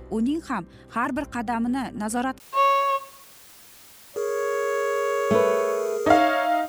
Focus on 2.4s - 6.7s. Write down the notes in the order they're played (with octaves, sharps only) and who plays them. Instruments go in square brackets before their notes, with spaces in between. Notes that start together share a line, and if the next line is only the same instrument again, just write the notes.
[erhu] C#5
[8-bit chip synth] G#4 A#4 [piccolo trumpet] C#5
[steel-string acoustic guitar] A3 B4
[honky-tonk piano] D#4 F5 [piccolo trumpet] C#5 [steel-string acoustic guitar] E5